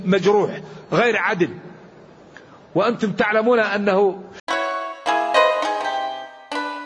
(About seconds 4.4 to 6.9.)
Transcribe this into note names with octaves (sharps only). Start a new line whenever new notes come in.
E4 F#4 C#5
A#3 E4 G#4
B4 C5 D#5
D#4 G#4
C3 G4
D4 B4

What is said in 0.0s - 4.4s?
مجروح غير عدل؟ وأنتم تعلمون أنه